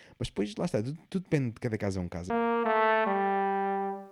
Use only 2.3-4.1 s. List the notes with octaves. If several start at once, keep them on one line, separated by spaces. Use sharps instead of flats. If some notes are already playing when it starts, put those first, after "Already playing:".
Already playing: A#3
A3
G3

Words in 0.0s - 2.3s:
mas depois lá está, tudo, tudo depende de cada caso é um caso.